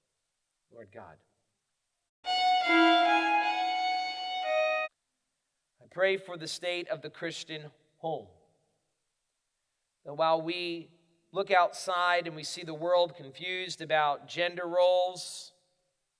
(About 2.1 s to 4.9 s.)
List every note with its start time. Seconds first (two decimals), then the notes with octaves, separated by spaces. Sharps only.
2.26 F#5
2.63 E4 F5
3.08 G#5
3.44 F#5
4.45 D#5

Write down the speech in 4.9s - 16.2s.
I pray for the state of the Christian home. That while we look outside and we see the world confused about gender roles,